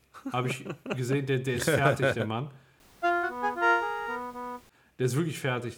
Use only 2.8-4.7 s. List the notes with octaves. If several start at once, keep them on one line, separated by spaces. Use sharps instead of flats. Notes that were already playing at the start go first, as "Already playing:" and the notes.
F4 F5
F#4 F#5
B3
G#4 G#5
F4
A#4 A#5
G#4
B3
B3